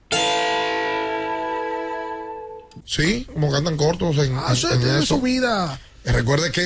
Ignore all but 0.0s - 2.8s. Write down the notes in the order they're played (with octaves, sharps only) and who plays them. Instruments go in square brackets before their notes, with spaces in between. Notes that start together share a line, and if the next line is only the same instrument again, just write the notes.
[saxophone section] E4 [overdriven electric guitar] A4 B4 [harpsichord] F5 [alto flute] A5